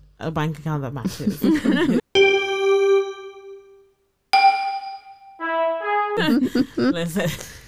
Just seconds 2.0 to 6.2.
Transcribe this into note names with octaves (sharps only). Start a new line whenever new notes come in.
G4
G5
E4
G#4